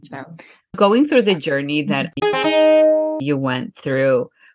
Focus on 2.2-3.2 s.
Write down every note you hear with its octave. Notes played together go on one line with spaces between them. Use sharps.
G#4
C4
D#4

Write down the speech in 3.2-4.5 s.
you went through,